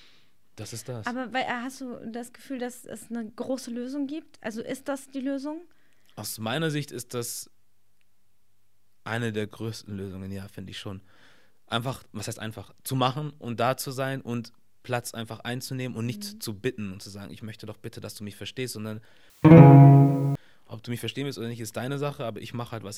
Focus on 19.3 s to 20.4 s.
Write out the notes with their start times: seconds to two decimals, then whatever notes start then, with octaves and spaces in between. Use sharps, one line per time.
19.45 D#3
19.51 E3
19.57 C#3